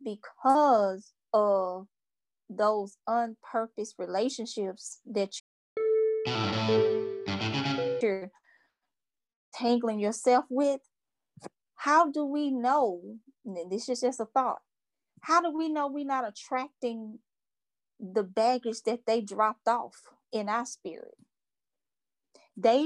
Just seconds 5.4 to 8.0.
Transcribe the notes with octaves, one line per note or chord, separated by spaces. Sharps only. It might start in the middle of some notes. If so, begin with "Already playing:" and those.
A4
B2
A2
G2
A2
A4
G4
G2
A2
C#3
C#3
B4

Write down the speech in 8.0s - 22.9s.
you're tangling yourself with, how do we know? This is just a thought. How do we know we're not attracting the baggage that they dropped off in our spirit? They